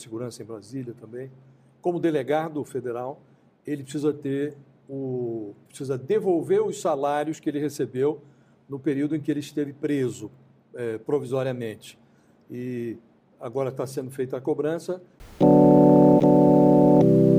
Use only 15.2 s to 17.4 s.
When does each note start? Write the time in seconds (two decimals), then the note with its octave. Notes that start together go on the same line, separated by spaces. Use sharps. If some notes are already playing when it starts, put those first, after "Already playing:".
15.41 D3 F#3 B3 D4
16.21 D3 F#3 B3 D4
17.01 C3 E3 G3